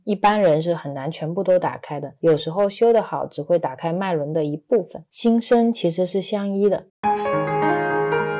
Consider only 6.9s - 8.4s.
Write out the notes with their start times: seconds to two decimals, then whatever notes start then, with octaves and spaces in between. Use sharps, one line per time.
7.03 G#3 G#5
7.25 C#5
7.33 D#3
7.47 G#4
7.61 G#3 D#4
7.69 F4
7.90 D#3 G#4
8.12 A#4
8.19 G#3